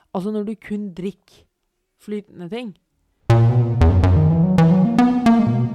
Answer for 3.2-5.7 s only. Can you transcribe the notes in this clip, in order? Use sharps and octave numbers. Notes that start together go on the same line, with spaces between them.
A#2
B2
A#2
E2
F#2
F#2
D#3
E3
F#3
E3
F#3
A#3
B3
A#3
G#3
A#2
B2